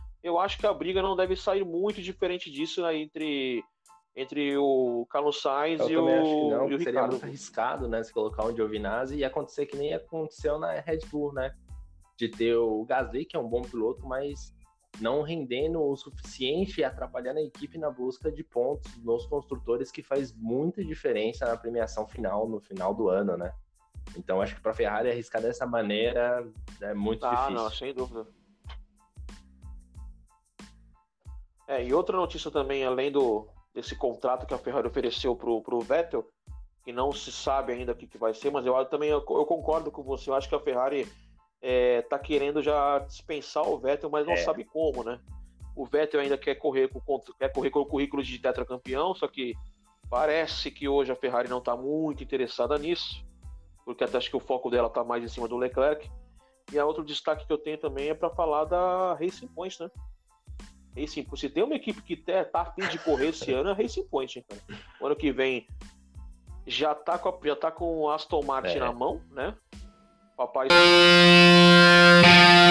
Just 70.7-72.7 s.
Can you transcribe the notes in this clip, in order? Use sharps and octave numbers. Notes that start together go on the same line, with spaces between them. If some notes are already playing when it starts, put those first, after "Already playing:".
Already playing: F3
F3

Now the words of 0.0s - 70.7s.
eu acho que a briga não deve sair muito diferente disso né, entre, entre o Carlos Sainz eu e o, não, e o Seria muito arriscado, né, se colocar um Giovinazzi e acontecer que nem aconteceu na Red Bull, né? De ter o Gasly, que é um bom piloto, mas não rendendo o suficiente e atrapalhando a equipe na busca de pontos nos construtores, que faz muita diferença na premiação final, no final do ano, né? Então acho que para a Ferrari arriscar dessa maneira é muito ah, difícil. Ah, não, sem dúvida. É, e outra notícia também, além do, desse contrato que a Ferrari ofereceu pro, pro Vettel, que não se sabe ainda o que, que vai ser, mas eu também eu, eu concordo com você, eu acho que a Ferrari é, tá querendo já dispensar o Vettel, mas não é. sabe como, né? O Vettel ainda quer correr com, quer correr com o currículo de tetracampeão, só que parece que hoje a Ferrari não está muito interessada nisso porque até acho que o foco dela está mais em cima do Leclerc. E a outro destaque que eu tenho também é para falar da Racing Point, né? Racing Point. Se tem uma equipe que tá, tá a fim de correr esse ano, é Racing Point, cara? O ano que vem já tá com, a, já tá com o Aston Martin é. na mão, né? Papai